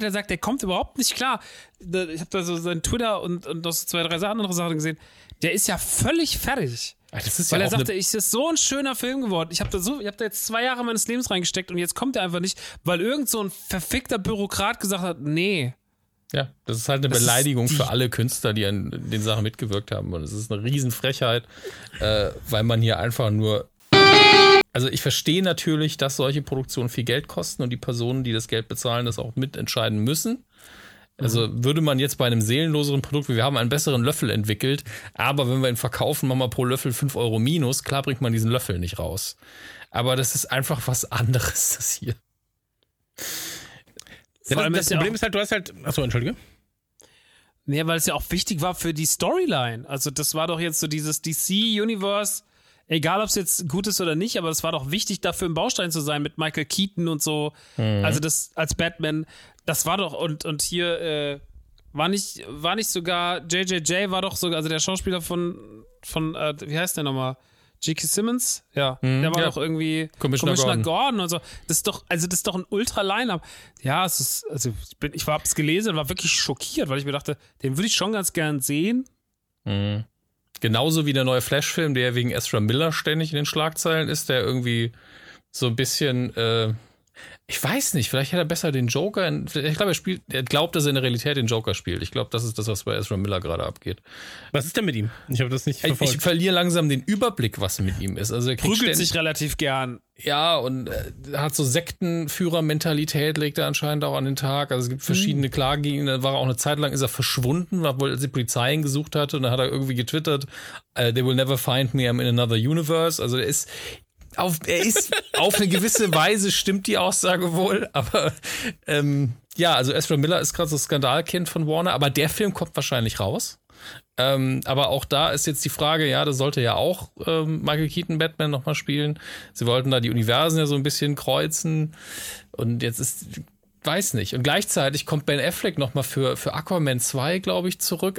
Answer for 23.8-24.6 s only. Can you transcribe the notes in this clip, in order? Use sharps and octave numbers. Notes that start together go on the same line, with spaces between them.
G4
G#4
G4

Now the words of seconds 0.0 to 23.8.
Der sagt, der kommt überhaupt nicht klar. Ich habe da so seinen Twitter und, und noch so zwei, drei andere Sachen gesehen. Der ist ja völlig fertig. Das ist Weil ja er sagte, ich ist so ein schöner Film geworden. Ich habe da so, ich habe da jetzt zwei Jahre meines Lebens reingesteckt und jetzt kommt er einfach nicht, weil irgend so ein verfickter Bürokrat gesagt hat, nee. Ja, das ist halt eine Das Beleidigung für alle Künstler, die an den Sachen mitgewirkt haben. Und es ist eine Riesenfrechheit, äh, weil man hier einfach nur.